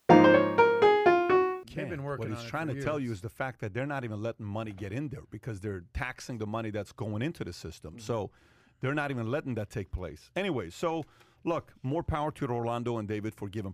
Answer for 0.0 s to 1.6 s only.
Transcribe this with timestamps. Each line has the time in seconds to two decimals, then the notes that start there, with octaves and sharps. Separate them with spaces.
0.09 G#2 F3 A#3 D#4 F5
0.24 C5
0.34 C#5
0.58 A#4
0.82 G#4
1.06 F4
1.29 F#4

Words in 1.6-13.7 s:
can't. been working what he's it trying for to tell you is the fact that they're not even letting money get in there because they're taxing the money that's going into the system. Mm-hmm. So they're not even letting that take place. Anyway, so look, more power to Orlando and David for giving